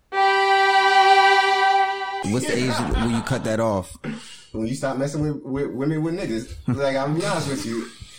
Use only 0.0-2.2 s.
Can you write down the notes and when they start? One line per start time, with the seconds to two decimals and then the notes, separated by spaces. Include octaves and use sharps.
0.17 G4 G5 B5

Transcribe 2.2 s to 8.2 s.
What's the age when you cut that off? When you stop messing with, with women with niggas. Like, I'm gonna be honest with you.